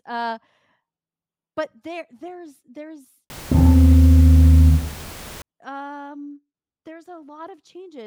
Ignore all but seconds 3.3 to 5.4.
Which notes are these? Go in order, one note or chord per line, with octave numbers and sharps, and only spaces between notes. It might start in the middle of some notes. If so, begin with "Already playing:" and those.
D#2 B3 C4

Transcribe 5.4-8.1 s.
um, there's a lot of changes.